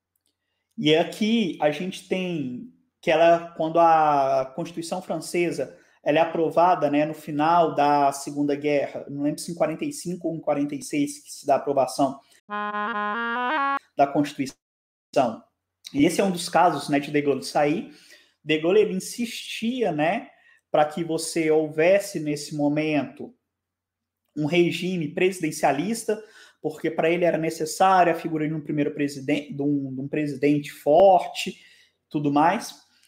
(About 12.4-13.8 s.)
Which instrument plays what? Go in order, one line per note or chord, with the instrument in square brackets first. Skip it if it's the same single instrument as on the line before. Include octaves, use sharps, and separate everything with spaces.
[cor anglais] G#3
G#3
A#3
G#3
A#3
B3
D#4
C#4